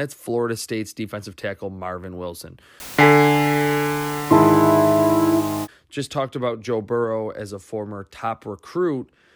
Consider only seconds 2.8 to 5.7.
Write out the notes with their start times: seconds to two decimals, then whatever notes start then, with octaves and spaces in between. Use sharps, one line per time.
2.98 D3 A4 G#5 B6 C7
4.31 G#2 D#3 G#3 E4 E5 A5 C6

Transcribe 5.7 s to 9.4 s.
Just talked about Joe Burrow as a former top recruit